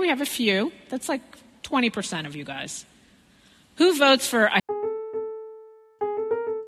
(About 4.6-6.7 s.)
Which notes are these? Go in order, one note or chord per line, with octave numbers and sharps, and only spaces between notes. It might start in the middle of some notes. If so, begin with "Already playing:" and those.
G#4
A4
A4
G#4
A4
A#4
A4